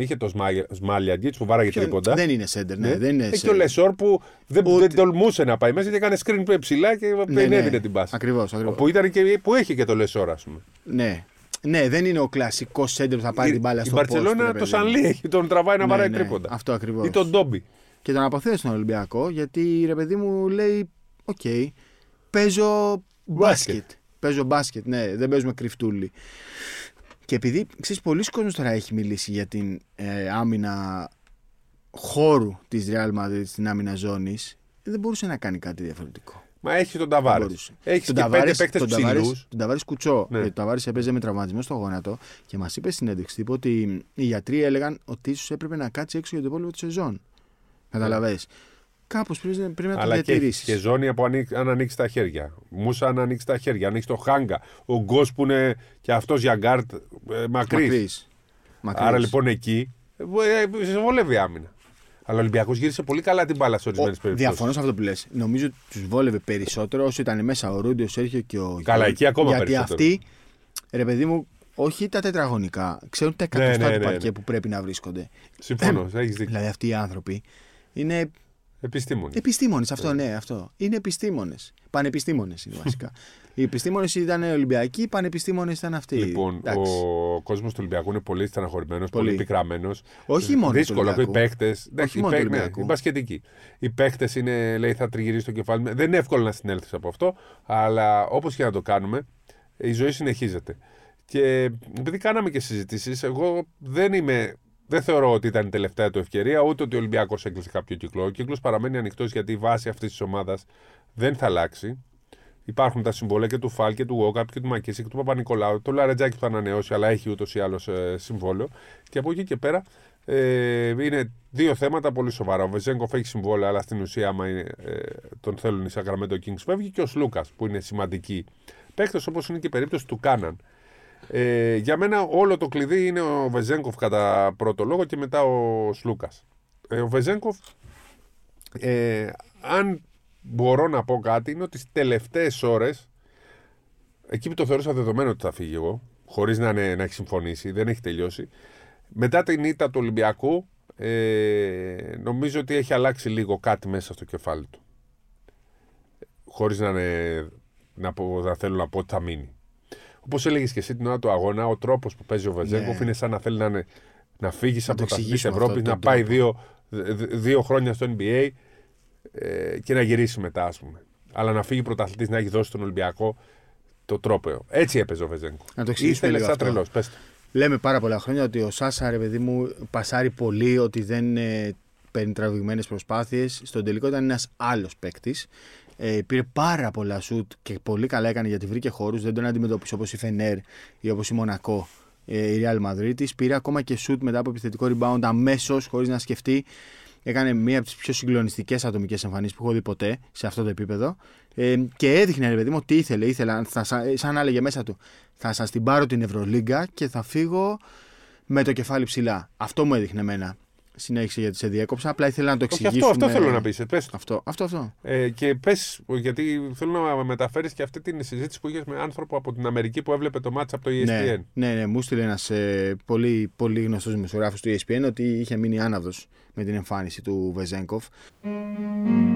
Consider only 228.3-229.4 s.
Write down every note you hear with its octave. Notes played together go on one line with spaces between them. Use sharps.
G#3
G#3
G#2 F#3 A#3